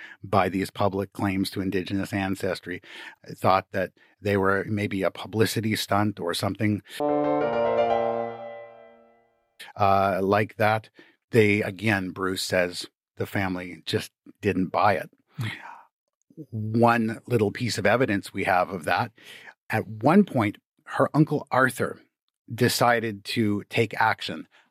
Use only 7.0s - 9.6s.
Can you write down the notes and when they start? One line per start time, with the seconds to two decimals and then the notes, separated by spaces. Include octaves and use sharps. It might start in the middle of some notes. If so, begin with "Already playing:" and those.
Already playing: D3
7.08 A4 C5
7.24 A4 C5
7.41 A#2 A#4 D5
7.53 A#4 D5
7.65 C5 E5
7.77 D5 F5
7.90 E5 G5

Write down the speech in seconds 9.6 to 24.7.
uh, like that. They again, Bruce says the family just didn't buy it. One little piece of evidence we have of that. At one point, her uncle Arthur decided to take action.